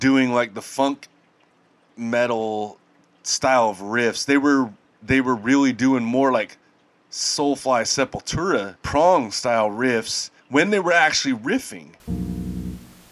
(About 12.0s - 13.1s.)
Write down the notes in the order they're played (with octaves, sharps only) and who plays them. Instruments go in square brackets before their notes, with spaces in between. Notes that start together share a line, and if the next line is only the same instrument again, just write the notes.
[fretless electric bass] B1 F2 A#3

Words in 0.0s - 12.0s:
doing like the funk metal style of riffs. They were they were really doing more like Soulfly Sepultura prong style riffs when they were actually riffing.